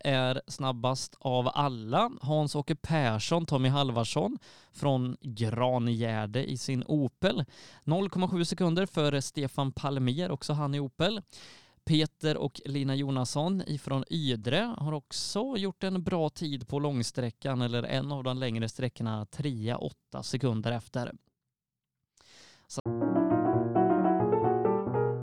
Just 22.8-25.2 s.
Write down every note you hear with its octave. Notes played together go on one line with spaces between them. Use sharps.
A#2
C#4 D#4
F#3
D4 E4
A#2 D#4 F4
E4 F#4
A#2
F#3 E4 F#4
D#4 F4
F#3
E4 F#4
A#2 G#4
A4
A#2 F#4 G#4
G3 G4 A4
B2
G#4 A#4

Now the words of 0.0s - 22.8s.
är snabbast av alla Hans-Åke Persson, Tommy Halvarsson från Grangärde i sin Opel. 0,7 sekunder före Stefan Palmér, också han i Opel. Peter och Lina Jonasson ifrån Ydre har också gjort en bra tid på långsträckan eller en av de längre sträckorna 3-8 sekunder efter. Så